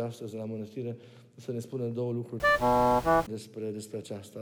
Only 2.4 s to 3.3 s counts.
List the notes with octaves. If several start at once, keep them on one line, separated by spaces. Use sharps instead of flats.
D5
B2
E3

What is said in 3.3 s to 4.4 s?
despre, despre aceasta.